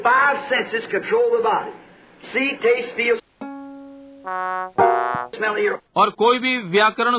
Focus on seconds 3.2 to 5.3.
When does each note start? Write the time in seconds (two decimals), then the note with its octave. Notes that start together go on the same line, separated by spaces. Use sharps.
3.41 C#4
4.26 F#3
4.78 B2 F#4 G4 A#4 F5 F#5 G#5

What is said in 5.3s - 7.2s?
smell, hear. और कोई भी व्याकरण